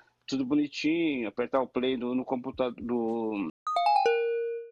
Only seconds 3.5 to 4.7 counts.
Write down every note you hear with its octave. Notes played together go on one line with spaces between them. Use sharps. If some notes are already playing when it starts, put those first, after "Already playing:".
D#6
F5
G#5
G5
A#4